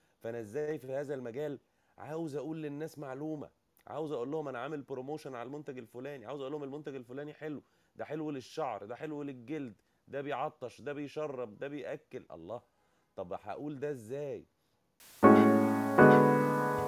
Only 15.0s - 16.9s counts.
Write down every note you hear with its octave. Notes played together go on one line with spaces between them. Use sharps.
A2 G#3 C#4 F#4 C#5
D3 G#3 B3 F#4 B4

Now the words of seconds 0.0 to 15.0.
فأنا إزاي في هذا المجال؟ عاوز أقول للناس معلومة. عاوز أقول لهم أنا عامل promotion على المنتج الفلاني. عاوز أقول لهم المنتج الفلاني حلو. ده حلو للشعر ده حلو للجلد. ده بيعطش ده بيشرب ده بيأكل. الله. طب هقول ده إزاي؟